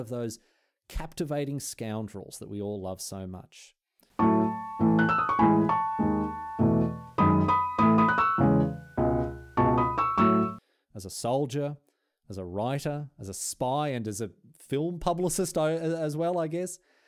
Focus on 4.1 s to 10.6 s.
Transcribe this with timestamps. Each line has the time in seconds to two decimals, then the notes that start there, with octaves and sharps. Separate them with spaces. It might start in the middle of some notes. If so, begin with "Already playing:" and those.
4.19 A2 F#3 A3 A5 C#6
4.79 A2 E3 A3
4.99 F#6
5.09 E6
5.18 D#6
5.29 C#6
5.39 A2 E3 G#3 G#5 B5
5.69 A5 C#6
5.99 D#2 D#3 G#3
6.59 E2 B2 A3
7.18 F#2 D#3 G#3 B5 D#6
7.48 B5 D#6
7.78 A2 E3 A3 B5 D#6
7.98 B5 D#6
8.08 F#6
8.18 C#6 E6
8.38 E2 C#3 G#3
8.97 C#2 B2 G#3
9.57 C#2 B2 G#3 A5 C#6
9.77 B5 D#6
9.98 C#6 E6
10.18 A2 F#3 A3 C#6 E6